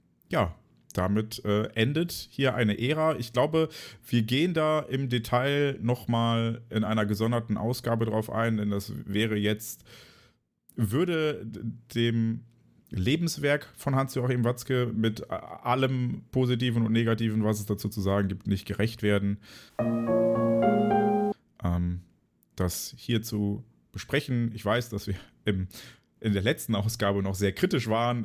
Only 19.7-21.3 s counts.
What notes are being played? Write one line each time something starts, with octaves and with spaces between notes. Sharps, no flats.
A#2 D#5
F3 C#5
A#2 C#5
G#3 F5
G#3 G5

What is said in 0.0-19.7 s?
ja, damit äh, endet hier eine Ära. Ich glaube, wir gehen da im Detail nochmal in einer gesonderten Ausgabe drauf ein, denn das wäre jetzt, würde dem Lebenswerk von Hans-Joachim Watzke mit allem Positiven und Negativen, was es dazu zu sagen gibt, nicht gerecht werden.